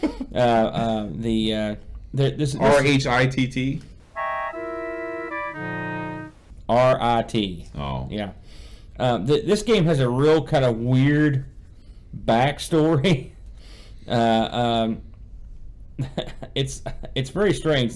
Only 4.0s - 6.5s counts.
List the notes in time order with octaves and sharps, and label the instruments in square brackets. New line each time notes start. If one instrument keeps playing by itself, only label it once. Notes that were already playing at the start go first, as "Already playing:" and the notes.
[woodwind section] D#5 E5 G5 G#5 A#5 C#6
E4 F4 A#4 E5
E4 D5 B5
A#2 D3 F3 D#4